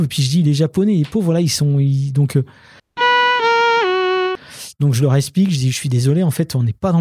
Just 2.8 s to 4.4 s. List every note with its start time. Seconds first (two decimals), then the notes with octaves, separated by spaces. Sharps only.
2.99 B4
3.42 A#4
3.84 F#4